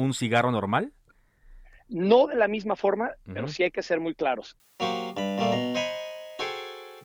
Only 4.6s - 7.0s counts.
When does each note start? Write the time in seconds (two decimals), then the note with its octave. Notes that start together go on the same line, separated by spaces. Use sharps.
4.80 F#3 A#3 F#4 G4 C5
5.17 G2 B5
5.38 A#2 G3 A3 A#3
5.52 B2 A#5
5.75 C5 D#5 F#5 G#5 A#5 B5
6.39 F#4 G#4 A4 C5 C#5 G5